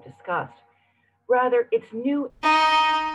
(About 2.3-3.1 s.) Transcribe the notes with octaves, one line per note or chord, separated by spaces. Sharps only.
D#4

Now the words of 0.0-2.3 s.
discussed. Rather, it's new